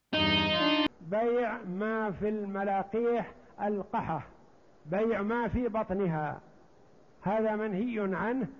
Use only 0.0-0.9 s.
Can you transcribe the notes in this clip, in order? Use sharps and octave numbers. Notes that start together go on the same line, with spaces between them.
E2 G2 D#4
D4 F4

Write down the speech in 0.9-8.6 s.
بيع ما في الملاقيح القحة بيع ما في بطنها. هذا منهي عنه